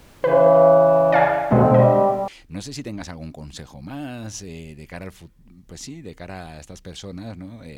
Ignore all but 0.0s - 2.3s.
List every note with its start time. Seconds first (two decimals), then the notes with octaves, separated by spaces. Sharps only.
0.24 C#3 E3 B4
1.12 D5 F5 G#5
1.51 B2 D3 G#3 B3 C4
1.74 G3 D#5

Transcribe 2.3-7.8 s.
No sé si tengas algún consejo más eh, de cara al pues sí, de cara a estas personas, ¿no?